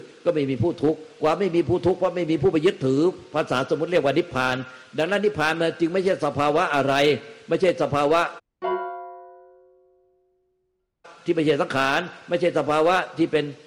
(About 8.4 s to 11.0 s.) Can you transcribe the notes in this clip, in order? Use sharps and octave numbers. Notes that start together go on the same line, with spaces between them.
F#4 C5 F5 B5